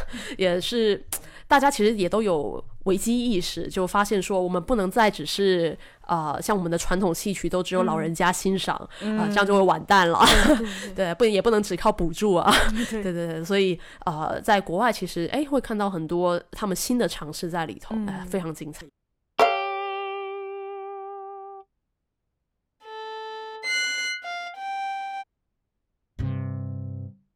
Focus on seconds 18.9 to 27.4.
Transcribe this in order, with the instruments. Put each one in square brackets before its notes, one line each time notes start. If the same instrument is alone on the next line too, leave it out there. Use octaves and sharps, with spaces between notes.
[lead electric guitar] G4 [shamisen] A4 C#5 F5
[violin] A4
F#6 C7
F5
G5
[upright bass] G2 C3